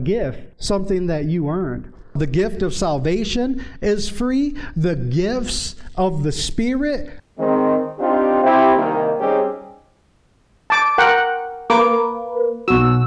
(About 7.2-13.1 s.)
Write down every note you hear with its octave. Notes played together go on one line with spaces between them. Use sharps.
D#3 G#3 C4
C4 D4 D#4 F4 G4
C4 E4 G4
C2 D#3 A#3
G3 C4 C#4 D#4 G4 G#4
A5 D6
A#4 F#5 G5
A#3 B4 D6
B1 F#4 E6